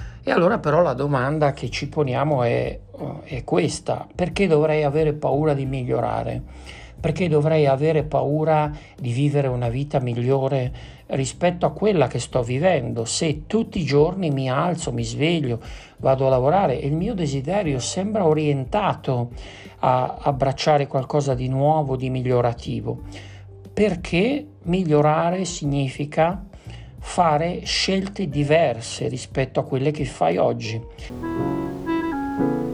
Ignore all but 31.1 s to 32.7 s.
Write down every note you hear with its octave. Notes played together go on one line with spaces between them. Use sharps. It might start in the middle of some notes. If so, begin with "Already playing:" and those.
Already playing: E1 B2
E4
C#2 C#3 F#3
E4
E4
C#4
C#3 E3 B3 A4